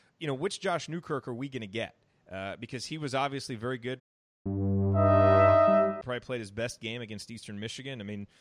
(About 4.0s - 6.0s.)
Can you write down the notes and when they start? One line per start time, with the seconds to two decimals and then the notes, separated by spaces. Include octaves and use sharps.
4.46 G2
4.95 D#4 D#5 E5
5.68 G3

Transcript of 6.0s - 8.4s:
Probably played his best game against Eastern Michigan. I mean,